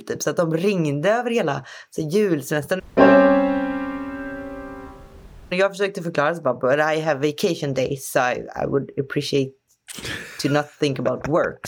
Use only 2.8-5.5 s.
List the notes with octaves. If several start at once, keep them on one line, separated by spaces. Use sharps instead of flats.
G3 C4 C#4 G4 C5 C#5